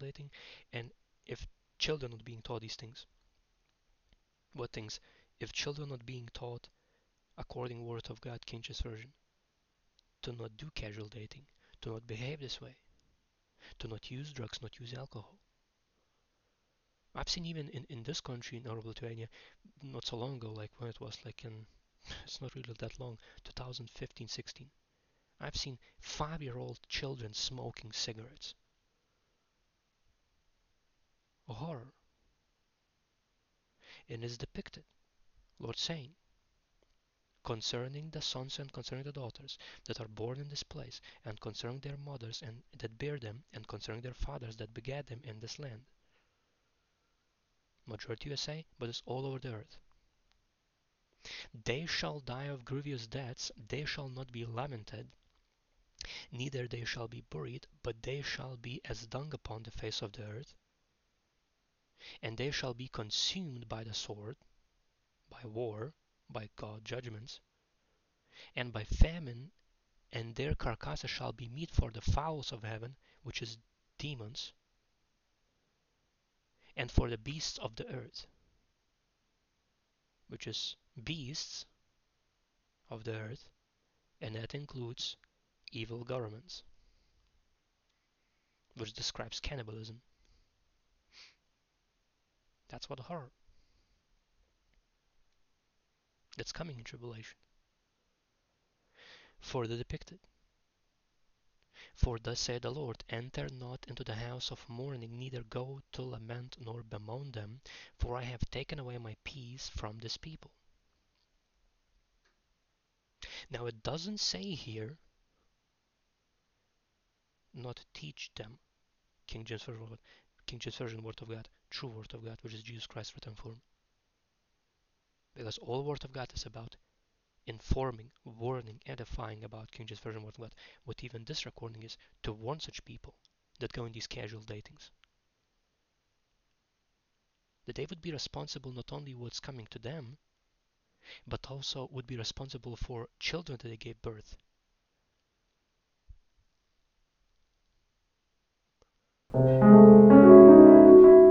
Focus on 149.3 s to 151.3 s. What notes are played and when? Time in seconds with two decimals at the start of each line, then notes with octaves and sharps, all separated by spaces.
149.34 C3
149.61 G#3
149.72 A3
150.10 C#4
150.23 F#4
150.29 E4
150.48 D#4
150.66 E4
150.85 F#4
151.04 E4